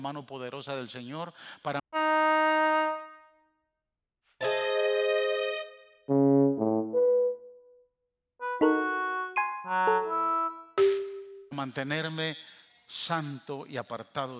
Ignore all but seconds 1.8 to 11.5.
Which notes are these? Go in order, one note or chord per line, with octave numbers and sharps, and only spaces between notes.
D#4
G#4 C5 D#5 E5 A5
C#3
A2
B4
B4
D#4 F#4 A4 A#4
G#5 C6 D#7
F#3
A4
E4
G4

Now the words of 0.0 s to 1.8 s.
mano poderosa del Señor para